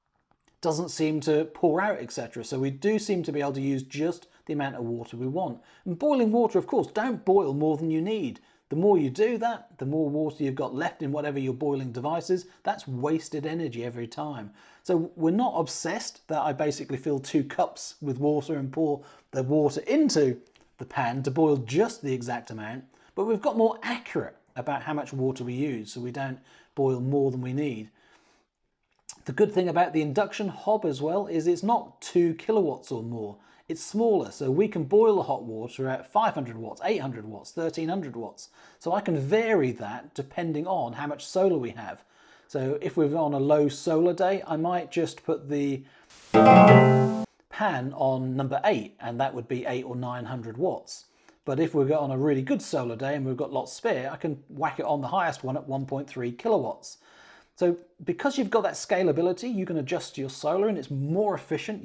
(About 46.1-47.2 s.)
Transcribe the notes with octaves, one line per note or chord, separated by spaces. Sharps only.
A2 D#4
F#3 C4
G#3
C3 A3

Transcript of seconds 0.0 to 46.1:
doesn't seem to pour out, etc. So we do seem to be able to use just the amount of water we want. And boiling water, of course, don't boil more than you need. The more you do that, the more water you've got left in whatever your boiling device is. That's wasted energy every time. So we're not obsessed that I basically fill two cups with water and pour the water into the pan to boil just the exact amount, but we've got more accurate about how much water we use so we don't boil more than we need. The good thing about the induction hob as well is it's not 2 kilowatts or more. It's smaller, so we can boil the hot water at 500 watts, 800 watts, 1300 watts. So I can vary that depending on how much solar we have. So if we're on a low solar day, I might just put the